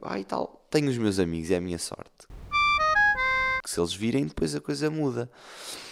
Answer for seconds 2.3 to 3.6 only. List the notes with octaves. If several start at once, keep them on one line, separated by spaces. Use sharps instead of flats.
D6
D#5
G#5
C5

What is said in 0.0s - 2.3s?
Ah, e tal, tenho os meus amigos, é a minha sorte.